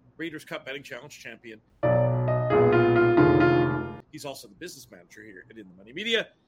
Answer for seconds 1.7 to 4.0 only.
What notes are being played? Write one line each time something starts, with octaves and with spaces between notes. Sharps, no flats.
B1 B2 F#3 D5
D#5
B1 A#2 G#3 B3 G#4
F4
F4
F1 D#2 D3 G#3 F4
F4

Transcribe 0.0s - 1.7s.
Breeders' Cup Betting Challenge champion.